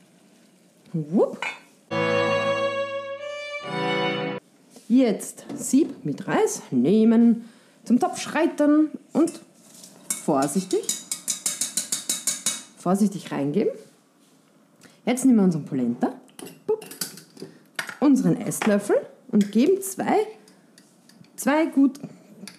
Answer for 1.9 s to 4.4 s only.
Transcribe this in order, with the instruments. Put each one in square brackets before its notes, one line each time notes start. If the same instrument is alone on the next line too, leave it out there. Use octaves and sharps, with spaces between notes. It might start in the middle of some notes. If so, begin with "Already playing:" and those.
Already playing: [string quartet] A2 E3 B3 C#5
D5
C#3 E3 G3 B3 F#5